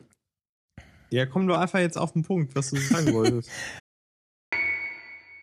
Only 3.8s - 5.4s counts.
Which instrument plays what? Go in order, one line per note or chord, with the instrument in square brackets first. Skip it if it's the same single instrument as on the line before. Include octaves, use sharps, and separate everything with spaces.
[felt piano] C#7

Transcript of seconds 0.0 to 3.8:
Ja, komm doch einfach jetzt auf den Punkt, was du sagen wolltest.